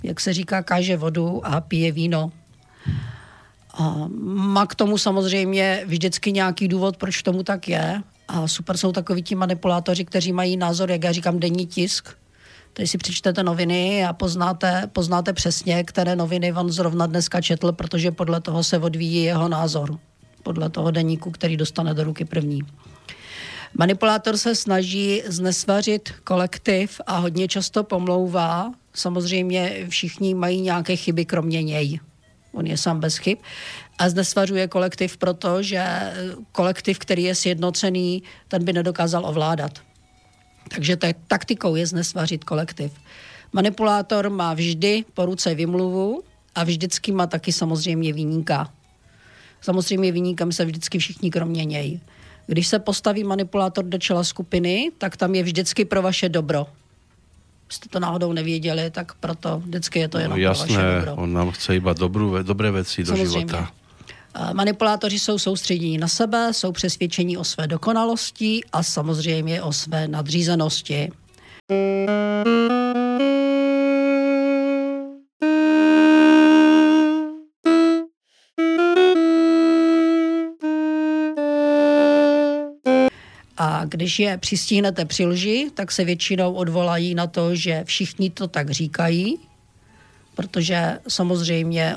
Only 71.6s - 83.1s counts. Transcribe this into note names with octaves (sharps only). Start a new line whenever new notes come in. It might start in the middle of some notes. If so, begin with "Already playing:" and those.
G3
G#3
A#3
B3
B3
C#4
D#4
E4
E4
F4
F#4
E4
D#4
D4
C4